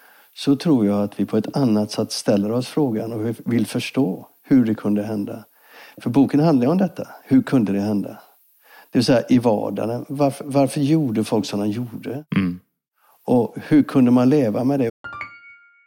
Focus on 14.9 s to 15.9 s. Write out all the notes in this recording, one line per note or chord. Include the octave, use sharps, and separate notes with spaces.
F6
D6
C#7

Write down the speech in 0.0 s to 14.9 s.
så tror jag att vi på ett annat sätt ställer oss frågan och vill förstå hur det kunde hända. För boken handlar ju om detta. Hur kunde det hända? Det vill säga i vardagen. Varför, varför gjorde folk som de gjorde? Mm. Och hur kunde man leva med det?